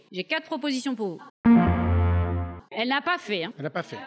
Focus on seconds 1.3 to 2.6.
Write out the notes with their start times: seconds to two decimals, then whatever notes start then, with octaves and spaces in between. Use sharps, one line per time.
1.46 A#3
1.56 F3
1.67 F2